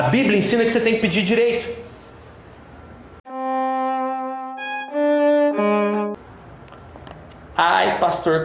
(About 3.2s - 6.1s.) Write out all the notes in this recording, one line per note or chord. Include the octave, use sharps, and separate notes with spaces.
C4
G#5
D4
G#3